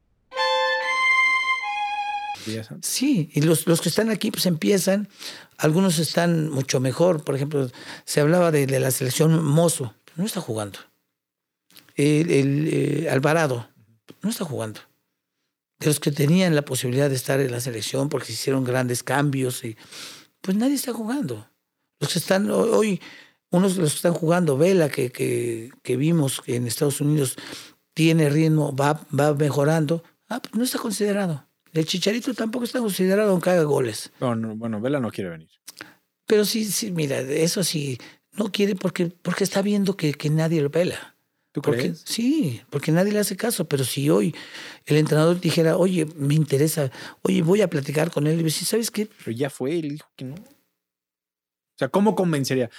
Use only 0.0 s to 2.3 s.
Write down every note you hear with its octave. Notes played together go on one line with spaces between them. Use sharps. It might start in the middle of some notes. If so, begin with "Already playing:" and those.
C5 A5
C6 C7
G#5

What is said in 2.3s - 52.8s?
Sí, y los, los que están aquí pues empiezan, algunos están mucho mejor. Por ejemplo, se hablaba de, la selección Mozo, no está jugando. El, eh, Alvarado, no está jugando. De los que tenían la posibilidad de estar en la selección porque se hicieron grandes cambios, y, pues nadie está jugando. Los que están hoy, unos los que están jugando, Vela, que, que, que vimos que en Estados Unidos tiene ritmo, va, va mejorando, Ah, pues no está considerado. El Chicharito tampoco está considerado aunque haga goles. bueno, Vela no quiere venir. Pero sí, sí, mira, eso sí, no quiere porque, porque está viendo que, que nadie lo vela. ¿Tú crees? Sí, porque nadie le hace caso. Pero si hoy el entrenador dijera, oye, me interesa, oye, voy a platicar con él, y decir, ¿sabes qué? Pero ya fue, él dijo que no. O sea, ¿cómo convencería?